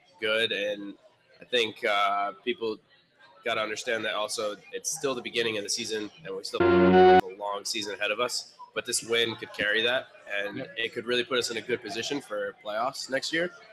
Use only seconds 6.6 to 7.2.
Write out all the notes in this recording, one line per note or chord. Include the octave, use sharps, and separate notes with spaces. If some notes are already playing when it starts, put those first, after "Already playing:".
Already playing: F#2 F#3 F4
F#4